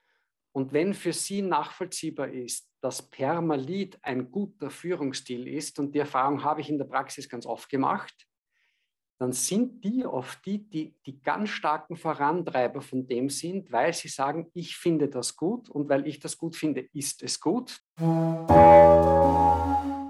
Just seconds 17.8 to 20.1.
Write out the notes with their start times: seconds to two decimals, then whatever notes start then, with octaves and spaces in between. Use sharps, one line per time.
17.98 E3
18.49 E2 D5 G#5
19.04 C#5
19.23 C#4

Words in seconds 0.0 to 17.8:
Und wenn für sie nachvollziehbar ist, dass Permalit ein guter Führungsstil ist, und die Erfahrung habe ich in der Praxis ganz oft gemacht, dann sind die oft die, die die ganz starken Vorantreiber von dem sind, weil sie sagen, ich finde das gut und weil ich das gut finde, ist es gut.